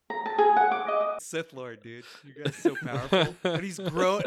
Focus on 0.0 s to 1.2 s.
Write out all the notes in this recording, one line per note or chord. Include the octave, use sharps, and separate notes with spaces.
A#5
A5
G#4
F#5
D6
D#5
D#6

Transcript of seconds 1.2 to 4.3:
Sith Lord, dude. You guys are so powerful. And he's grown,